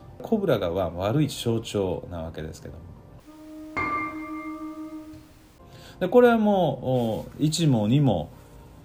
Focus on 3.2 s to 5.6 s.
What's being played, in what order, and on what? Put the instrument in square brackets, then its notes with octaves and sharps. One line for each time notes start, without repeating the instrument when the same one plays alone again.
[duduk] D#4
[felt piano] D6 C7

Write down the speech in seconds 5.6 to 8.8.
でこれはもう1も2も